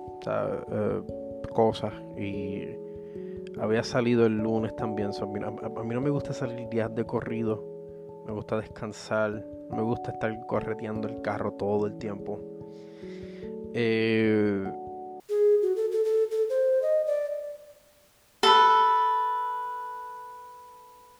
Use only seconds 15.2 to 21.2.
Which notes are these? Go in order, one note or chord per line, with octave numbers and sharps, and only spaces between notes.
G#4
F#4
A4
A4
A4
A4
C5
D#5
D5
A4 B4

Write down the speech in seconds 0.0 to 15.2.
eh, cosas y Había salido el lunes también. a, mí no me gusta salir días de corrido. Me gusta descansar. Me gusta estar correteando el carro todo el tiempo. Eh,